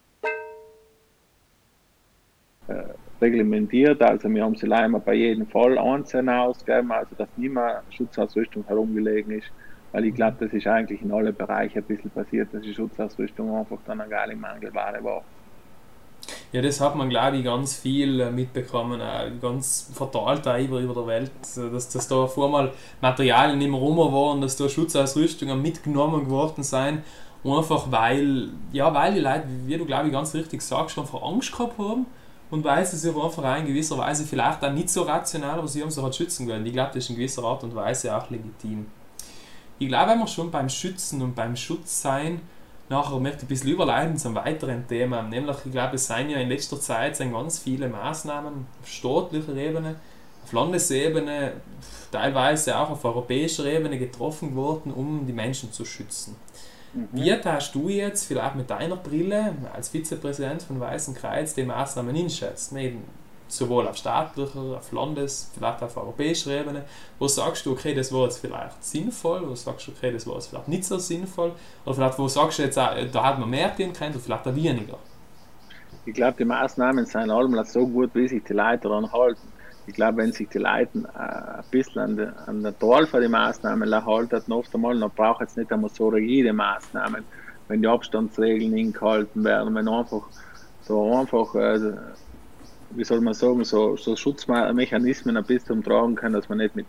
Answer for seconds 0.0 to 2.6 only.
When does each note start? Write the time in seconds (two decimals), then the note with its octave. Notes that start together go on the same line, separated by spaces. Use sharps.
0.23 A4 D#5 A#5 G6 C7 E7